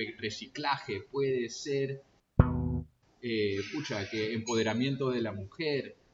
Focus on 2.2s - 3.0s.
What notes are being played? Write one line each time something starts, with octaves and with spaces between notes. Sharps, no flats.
G#1 D#2 B2 B3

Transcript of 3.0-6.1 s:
eh, pucha, que empoderamiento de la mujer,